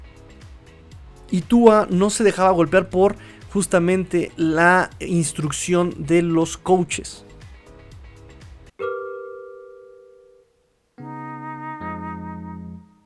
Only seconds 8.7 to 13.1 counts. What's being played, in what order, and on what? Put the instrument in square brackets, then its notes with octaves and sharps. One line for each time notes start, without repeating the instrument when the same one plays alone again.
[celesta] G4 A#4 B4 D6 F6
[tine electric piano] C#3 B3 [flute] D#4
[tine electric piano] F2 F3 G#3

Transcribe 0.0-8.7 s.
Y Tua no se dejaba golpear por justamente la instrucción de los coaches.